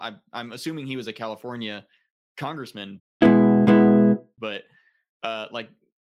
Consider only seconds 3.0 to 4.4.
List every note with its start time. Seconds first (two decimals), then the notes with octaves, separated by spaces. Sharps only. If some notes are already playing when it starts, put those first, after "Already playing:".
3.22 B2 G#3 B3 E4
3.67 B2 G#3 B3 E4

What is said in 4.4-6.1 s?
but uh like